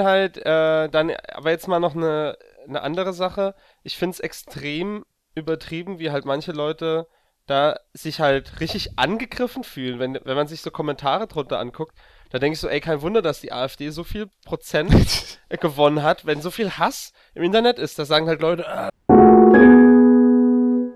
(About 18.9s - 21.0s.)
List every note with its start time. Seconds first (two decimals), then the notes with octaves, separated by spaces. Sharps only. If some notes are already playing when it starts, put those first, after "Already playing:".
19.09 A3 A#3 F4 F#4 G#4 F#5
19.53 B3 G#4 G#6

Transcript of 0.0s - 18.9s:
halt, äh, dann, aber jetzt mal noch eine, eine andere Sache. Ich finde es extrem übertrieben, wie halt manche Leute da sich halt richtig angegriffen fühlen, wenn, wenn man sich so Kommentare drunter anguckt. Da denke ich so, ey, kein Wunder, dass die AfD so viel Prozent gewonnen hat, wenn so viel Hass im Internet ist. Da sagen halt Leute, ah,